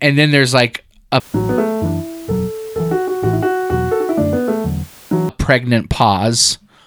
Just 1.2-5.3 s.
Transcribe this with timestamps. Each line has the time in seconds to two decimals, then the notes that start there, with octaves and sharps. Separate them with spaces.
1.34 A1 A2 E3 F#3
1.49 B3
1.58 A3
1.82 F#2 E3 D4 E4
2.28 F#1 E2 B2 F#3 A4
2.76 F#1 F#2 E3 A4
2.91 F#4
3.08 F#4
3.22 A1 A2 E3 F#4
3.33 E4
3.42 F#4
3.70 E2 B2 F#3 F#4
3.91 A4
4.00 F#4
4.09 E4
4.17 F#2 D3 A3 D4
4.33 B3
4.48 A3
4.64 E1 E2 D3 F#3
5.11 E3 F#3 D4